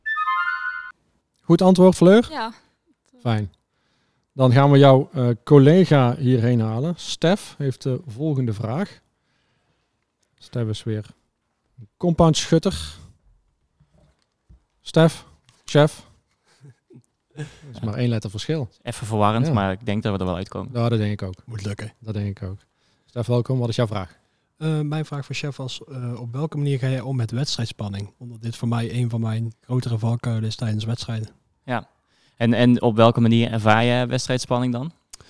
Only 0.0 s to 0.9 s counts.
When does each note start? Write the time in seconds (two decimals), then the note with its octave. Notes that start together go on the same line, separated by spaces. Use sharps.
0.06 A6
0.16 D#6
0.26 C6
0.36 F6
0.47 F#6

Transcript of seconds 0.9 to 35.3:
Goed antwoord, Fleur? Ja. Fijn. Dan gaan we jouw eh, collega hierheen halen. Stef heeft de volgende vraag. Stef is weer een compound schutter. Stef, chef. Er is maar één letter verschil. Even verwarrend, Ja. maar ik denk dat we er wel uitkomen. Ja, dat denk ik ook. Moet lukken. Dat denk ik ook. Stef, welkom. Wat is jouw vraag? Eh, mijn vraag voor chef was, eh, op welke manier ga jij om met wedstrijdspanning? Omdat dit voor mij een van mijn grotere valkuilen is tijdens wedstrijden. En, en op welke manier ervaar je wedstrijdspanning dan?